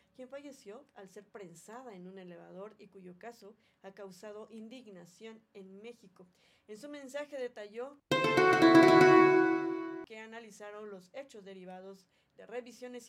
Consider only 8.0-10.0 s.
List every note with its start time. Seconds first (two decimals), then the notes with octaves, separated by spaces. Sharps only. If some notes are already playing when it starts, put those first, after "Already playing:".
8.11 C5
8.24 A4
8.37 F#4
8.53 F#4
8.62 E4
8.75 E4
8.83 F#4
8.88 E4
9.01 F#4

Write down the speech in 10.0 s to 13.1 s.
que analizaron los hechos derivados de revisiones